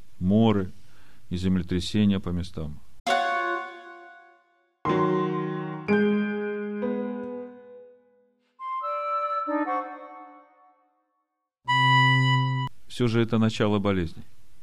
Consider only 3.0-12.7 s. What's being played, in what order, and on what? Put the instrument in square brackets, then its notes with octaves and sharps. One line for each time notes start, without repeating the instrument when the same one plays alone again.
[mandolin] F4 C#5 F#5
[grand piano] D#3 F#3 [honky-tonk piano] C6
[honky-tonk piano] G#3 [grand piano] G6 D7
[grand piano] B3
[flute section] C6
D5 E6
D4 D#4 D5
C5 F#5 C#6
[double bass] C3 [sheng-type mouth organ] B5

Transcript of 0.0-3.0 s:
моры и землетрясения по местам.